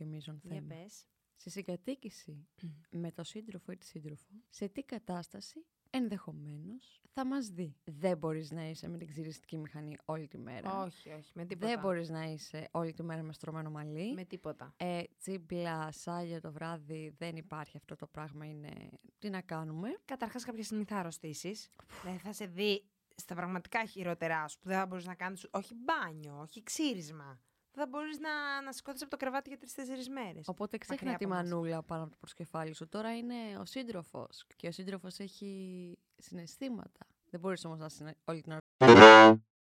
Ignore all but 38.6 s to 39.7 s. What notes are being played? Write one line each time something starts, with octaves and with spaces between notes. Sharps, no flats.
C3
A#2
G2
A2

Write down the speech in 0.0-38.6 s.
μείζον Για θέμα. πες. Στη συγκατοίκηση με το σύντροφο ή τη σύντροφο, σε τι κατάσταση ενδεχομένως θα μας δει. Δεν μπορείς να είσαι με την ξυριστική μηχανή όλη τη μέρα. Όχι, όχι, με τίποτα. Δεν μπορείς να είσαι όλη τη μέρα με στρωμένο μαλλί. Με τίποτα. Ε, τσίμπλα, σάλια το βράδυ, δεν υπάρχει αυτό το πράγμα, είναι... Τι να κάνουμε. Καταρχάς, κάποια στιγμή θα αρρωστήσεις. Δηλαδή θα σε δει στα πραγματικά χειρότερά σου που δεν θα μπορείς να κάνεις. Όχι μπάνιο, όχι ξύρισμα. Δεν θα μπορείς να, να σηκώθεις από το κρεβάτι για τρει-τέσσερι μέρες. Οπότε ξέχνα τη μανούλα πάνω από το προσκεφάλι σου. Τώρα είναι ο σύντροφος και ο σύντροφος έχει συναισθήματα. Δεν μπορείς όμως να είσαι όλη την ώρα